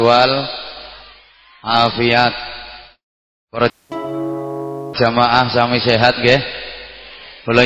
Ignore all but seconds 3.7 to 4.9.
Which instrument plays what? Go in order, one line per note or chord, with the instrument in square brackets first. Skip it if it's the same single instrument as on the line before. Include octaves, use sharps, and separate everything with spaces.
[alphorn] C#3 [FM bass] E4